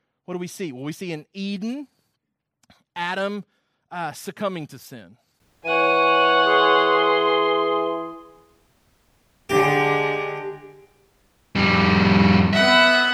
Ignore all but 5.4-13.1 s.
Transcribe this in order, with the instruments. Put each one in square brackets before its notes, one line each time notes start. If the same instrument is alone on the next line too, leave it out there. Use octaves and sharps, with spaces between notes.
[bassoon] E3 [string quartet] C#5 F#5 G#5 [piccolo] D#7
[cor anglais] G#4 [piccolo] C6
[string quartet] D3 G#3 [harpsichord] G4
[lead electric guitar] F2 G3
[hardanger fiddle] B3 F#5 [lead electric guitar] E5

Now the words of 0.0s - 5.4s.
what do we see? Well, we see in Eden, Adam uh, succumbing to sin,